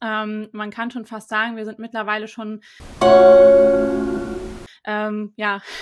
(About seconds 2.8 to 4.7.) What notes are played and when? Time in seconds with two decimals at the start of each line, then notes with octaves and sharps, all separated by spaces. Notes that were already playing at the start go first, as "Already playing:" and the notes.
3.01 A3 C#4 F4 F#4 F#5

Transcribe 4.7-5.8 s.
ähm, ja